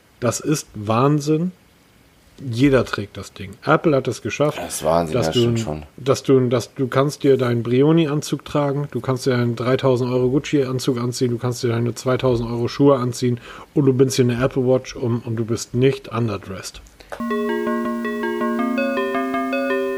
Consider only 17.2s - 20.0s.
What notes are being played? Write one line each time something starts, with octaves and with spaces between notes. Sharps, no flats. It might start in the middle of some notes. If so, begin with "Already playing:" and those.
Already playing: A#3
G#4
F4
A#3
A#3
G#4
F4
A#3
C4
C#5
G4
C4
C4
C#5
G4